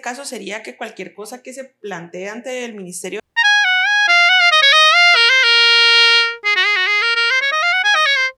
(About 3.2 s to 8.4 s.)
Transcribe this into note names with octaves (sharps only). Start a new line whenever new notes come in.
A#5
G#5
F#5
G#5
F5
F#5
F5
D#5
C#5
D#5
F5
A#4
C5
A#4
G#4
F#4
G#4
F#4
G#4
A#4
A#4
C5
C#5
D#5
F5
F#5
G#5
D#5
C#5
C5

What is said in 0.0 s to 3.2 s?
caso sería que cualquier cosa que se plantee ante el Ministerio